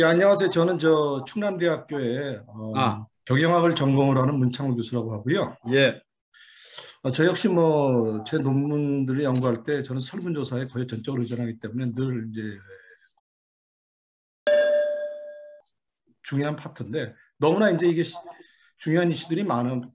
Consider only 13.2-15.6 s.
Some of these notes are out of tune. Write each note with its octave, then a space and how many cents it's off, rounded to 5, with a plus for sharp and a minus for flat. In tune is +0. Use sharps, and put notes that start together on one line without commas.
D5 +15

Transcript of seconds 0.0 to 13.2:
안녕하세요. 저는 저 충남대학교에 어, 아. 경영학을 전공으로 하는 문창호 교수라고 하고요. 예, 어, 저 역시 뭐제 논문들을 연구할 때 저는 설문조사에 거의 전적으로 의존하기 때문에 늘 이제